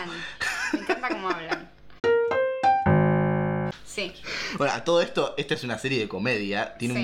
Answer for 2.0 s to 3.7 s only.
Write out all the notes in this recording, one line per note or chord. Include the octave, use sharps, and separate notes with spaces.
A#4
C5
G5
G#1